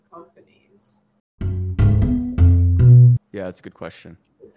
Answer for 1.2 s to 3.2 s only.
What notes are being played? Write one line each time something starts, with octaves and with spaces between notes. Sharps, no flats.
F#2
D2 G#2
B3
F2
B2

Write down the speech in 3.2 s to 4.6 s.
Yeah, it's a good question. It's